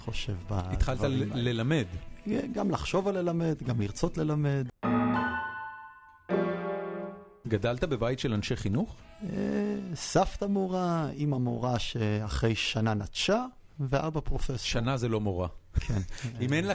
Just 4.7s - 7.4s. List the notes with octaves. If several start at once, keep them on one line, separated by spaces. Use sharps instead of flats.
B1 A2 D#6
A5 C6 F#6
F3 G3 G#3 C#6